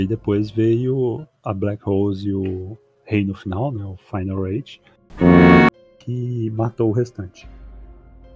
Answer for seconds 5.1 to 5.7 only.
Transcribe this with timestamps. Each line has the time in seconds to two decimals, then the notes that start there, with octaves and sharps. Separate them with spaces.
5.21 F2 D#3 A#3 C#4 F#4